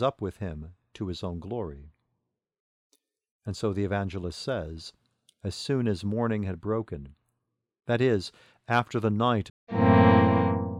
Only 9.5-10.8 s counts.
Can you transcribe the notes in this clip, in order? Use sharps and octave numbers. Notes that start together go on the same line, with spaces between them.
F#2 A2 E3 A#3 C4